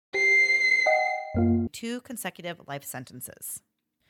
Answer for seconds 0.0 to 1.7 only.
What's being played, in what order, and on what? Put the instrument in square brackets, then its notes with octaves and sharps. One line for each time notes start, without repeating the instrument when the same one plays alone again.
[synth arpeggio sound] G4 [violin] C7
[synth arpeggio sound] D#5 F#5 G5
F#2 A#3 F4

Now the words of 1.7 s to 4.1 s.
two consecutive life sentences.